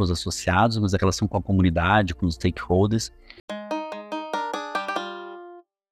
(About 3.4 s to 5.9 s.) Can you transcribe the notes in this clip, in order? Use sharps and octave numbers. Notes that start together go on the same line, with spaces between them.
G#3
D#4
G#3
D#4
D4 A#4
D4 G#4
G3 G4
G4
G3 F4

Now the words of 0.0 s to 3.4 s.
os associados, mas a relação com a comunidade, com os stakeholders.